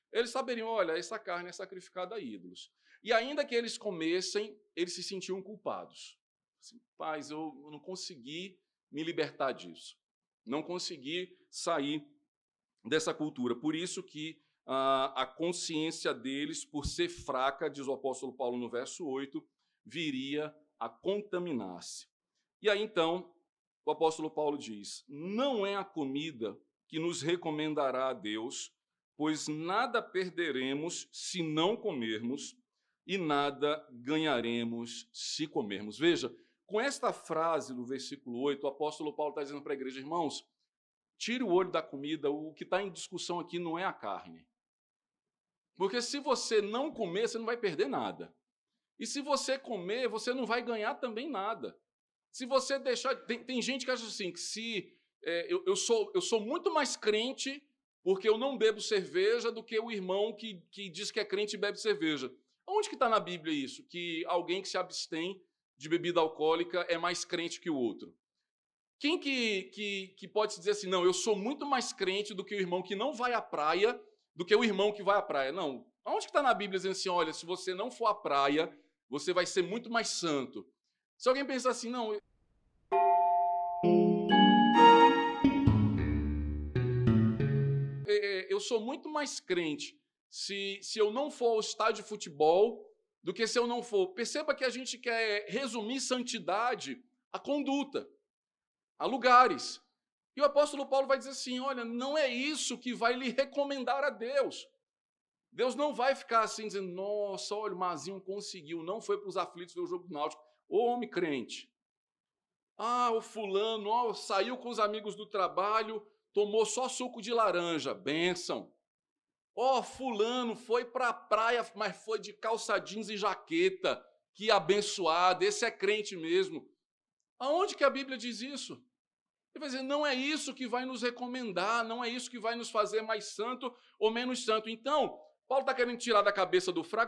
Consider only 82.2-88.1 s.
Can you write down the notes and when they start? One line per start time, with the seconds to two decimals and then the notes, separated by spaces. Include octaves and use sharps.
82.92 G4 F5 A5
83.83 F3 G#3 F4
84.29 G3 A#3 D4 G#5 G#6 F#7
84.75 C#4 E4 A#4 G#5 A#5 D#6 G#6
85.44 C#4
85.67 G#2
85.97 D2
86.75 B2
87.07 A2
87.40 C#3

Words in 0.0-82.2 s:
eles saberiam, olha, essa carne é sacrificada a ídolos. E ainda que eles comessem, eles se sentiam culpados. Assim, Paz, eu não consegui me libertar disso. Não consegui sair dessa cultura. Por isso que a, a consciência deles, por ser fraca, diz o apóstolo Paulo no verso 8, viria a contaminar-se. E aí então, o apóstolo Paulo diz: Não é a comida que nos recomendará a Deus, pois nada perderemos se não comermos, e nada ganharemos se comermos. Veja, com esta frase do versículo 8, o apóstolo Paulo está dizendo para a igreja, irmãos, tire o olho da comida, o que está em discussão aqui não é a carne. Porque se você não comer, você não vai perder nada. E se você comer, você não vai ganhar também nada. Se você deixar. Tem, tem gente que acha assim, que se. É, eu, eu, sou, eu sou muito mais crente porque eu não bebo cerveja do que o irmão que, que diz que é crente e bebe cerveja. Onde que está na Bíblia isso? Que alguém que se abstém de bebida alcoólica é mais crente que o outro. Quem que, que, que pode se dizer assim, não, eu sou muito mais crente do que o irmão que não vai à praia, do que o irmão que vai à praia? Não. Onde que está na Bíblia dizendo assim, olha, se você não for à praia, você vai ser muito mais santo? Se alguém pensar assim, não, é,